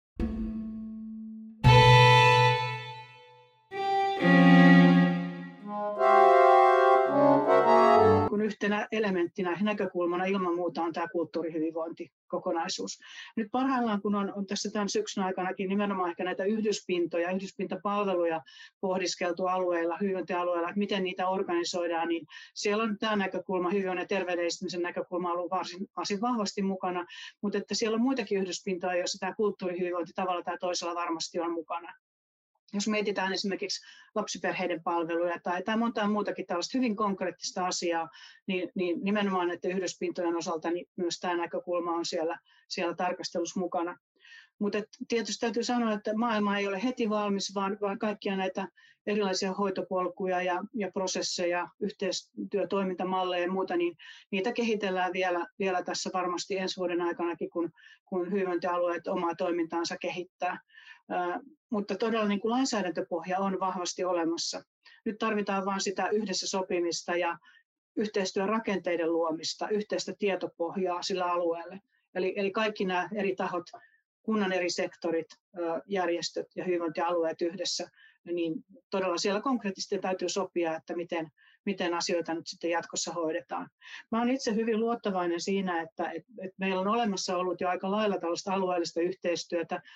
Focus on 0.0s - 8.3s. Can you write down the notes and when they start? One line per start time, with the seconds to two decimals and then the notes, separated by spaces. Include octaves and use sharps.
0.20 A3
1.64 B2 A4 B4
3.74 G4
4.20 F3 C4 C#4
5.60 G#3
5.98 F#4 G4 C5 E5 F5
7.08 C#3 G#3 C#4 D4
7.47 F#4 A#4 C5 E5 F#5
7.64 A#3 F#4 G#4 E5 A#5
7.95 G2 A4